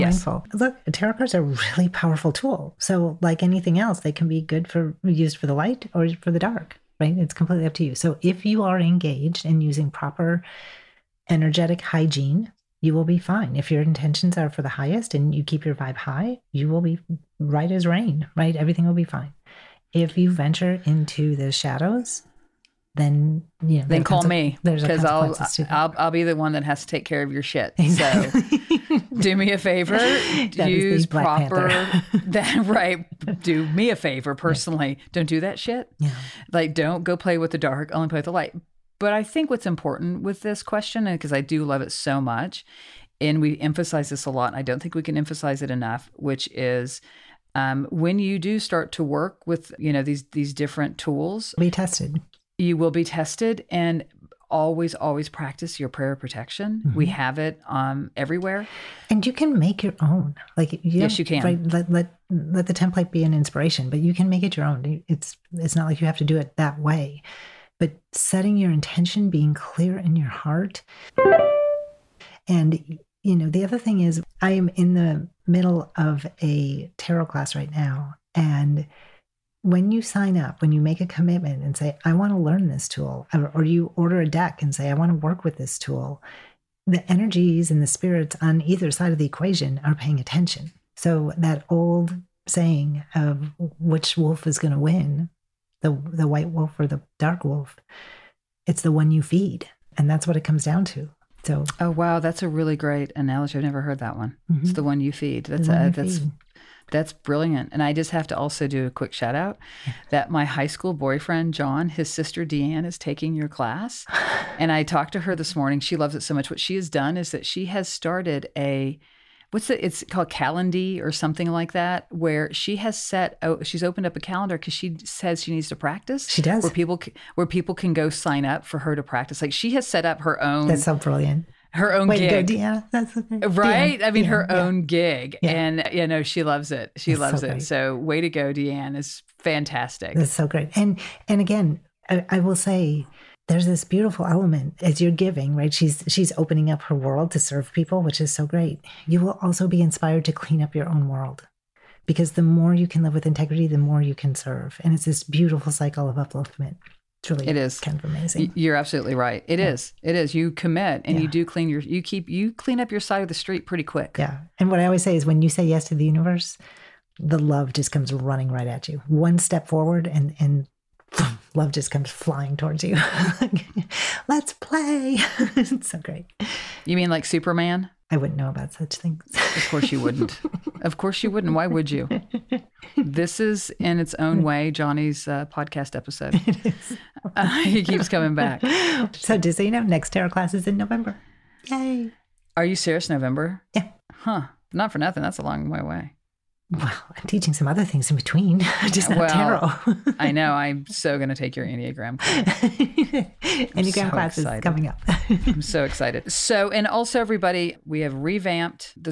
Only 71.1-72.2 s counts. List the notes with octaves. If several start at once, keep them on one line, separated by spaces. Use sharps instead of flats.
C5
G4
E5
D5